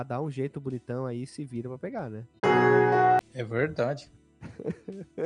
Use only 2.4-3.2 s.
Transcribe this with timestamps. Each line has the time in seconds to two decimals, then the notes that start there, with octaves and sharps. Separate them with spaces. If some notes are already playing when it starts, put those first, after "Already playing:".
2.43 B1 B2 F#3 G#4
2.92 F#4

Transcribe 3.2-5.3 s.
É verdade.